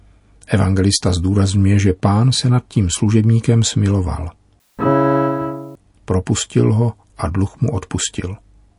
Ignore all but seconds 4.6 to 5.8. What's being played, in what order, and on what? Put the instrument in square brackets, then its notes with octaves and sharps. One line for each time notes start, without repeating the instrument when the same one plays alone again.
[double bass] C#3 E4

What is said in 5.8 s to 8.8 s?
Propustil ho a dluh mu odpustil.